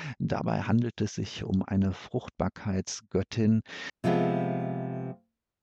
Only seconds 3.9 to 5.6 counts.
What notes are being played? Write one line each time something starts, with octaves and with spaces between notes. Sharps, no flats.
C3 F3 G#3 A3 B3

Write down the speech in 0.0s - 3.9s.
Dabei handelt es sich um eine Fruchtbarkeitsgöttin,